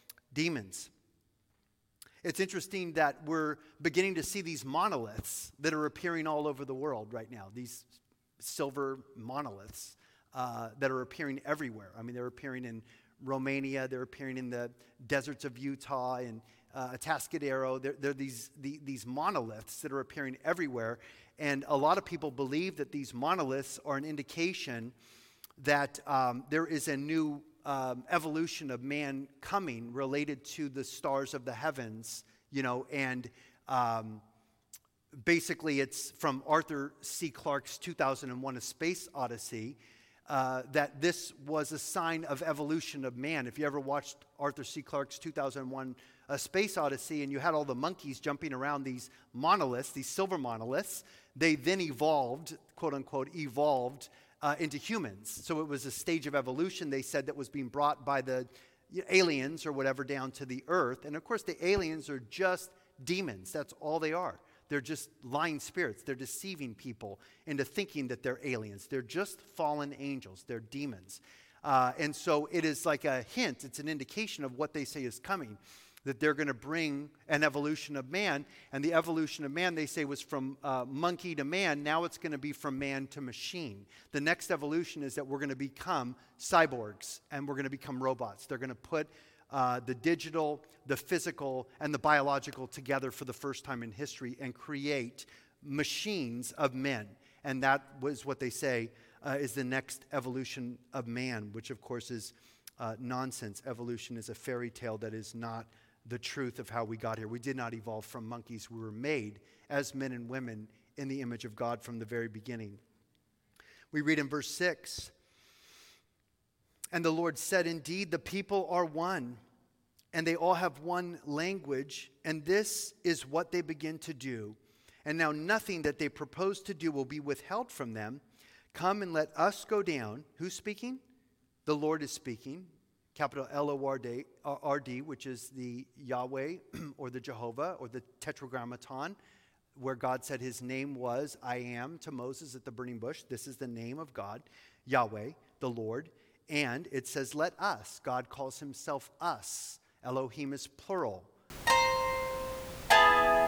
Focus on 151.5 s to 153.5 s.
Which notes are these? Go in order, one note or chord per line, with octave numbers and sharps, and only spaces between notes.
C5 A#5
B3 E4 G#4 A5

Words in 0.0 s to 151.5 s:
demons. It's interesting that we're beginning to see these monoliths that are appearing all over the world right now, these silver monoliths uh, that are appearing everywhere. I mean, they're appearing in Romania, they're appearing in the deserts of Utah and uh, Atascadero. There, there are these, the, these monoliths that are appearing everywhere. And a lot of people believe that these monoliths are an indication that um, there is a new um, evolution of man coming related to the stars of the heavens, you know, and Um, basically, it's from Arthur C. Clarke's 2001 A Space Odyssey. Uh, that this was a sign of evolution of man. If you ever watched Arthur C. Clarke's 2001 A Space Odyssey and you had all the monkeys jumping around these monoliths, these silver monoliths, they then evolved, quote unquote, evolved uh, into humans. So it was a stage of evolution, they said, that was being brought by the aliens or whatever down to the earth. And of course, the aliens are just demons. That's all they are. They're just lying spirits. They're deceiving people into thinking that they're aliens. They're just fallen angels. They're demons. Uh, and so it is like a hint, it's an indication of what they say is coming that they're going to bring an evolution of man. And the evolution of man, they say, was from uh, monkey to man. Now it's going to be from man to machine. The next evolution is that we're going to become cyborgs and we're going to become robots. They're going to put uh, the digital, the physical, and the biological together for the first time in history and create machines of men. And that was what they say uh, is the next evolution of man, which of course is uh, nonsense. Evolution is a fairy tale that is not the truth of how we got here. We did not evolve from monkeys. We were made as men and women in the image of God from the very beginning. We read in verse 6 And the Lord said, Indeed, the people are one, and they all have one language, and this is what they begin to do. And now nothing that they propose to do will be withheld from them. Come and let us go down. Who's speaking? The Lord is speaking capital L O R D, which is the Yahweh or the Jehovah or the Tetragrammaton, where God said his name was I am to Moses at the burning bush. This is the name of God, Yahweh, the Lord. And it says, let us. God calls himself us. Elohim is plural